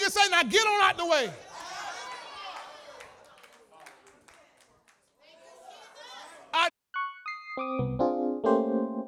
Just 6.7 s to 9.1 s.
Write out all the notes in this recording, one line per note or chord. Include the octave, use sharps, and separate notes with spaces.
C#6 F#6
D#6 C7
C4 D6 D#6
C2 B3
C4 D4 F4 G#4
A3 A#3 C#4 G4 C5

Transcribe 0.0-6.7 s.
can say, now get on out the way. I